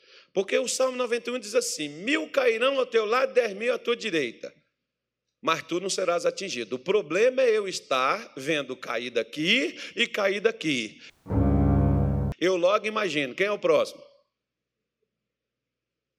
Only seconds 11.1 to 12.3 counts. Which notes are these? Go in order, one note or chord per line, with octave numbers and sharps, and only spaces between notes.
C#2 G2